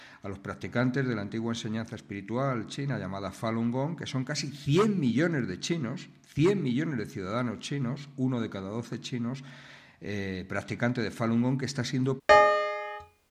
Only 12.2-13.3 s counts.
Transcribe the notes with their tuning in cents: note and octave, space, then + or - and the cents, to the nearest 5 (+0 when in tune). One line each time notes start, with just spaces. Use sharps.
G#4 +10 D#5 -35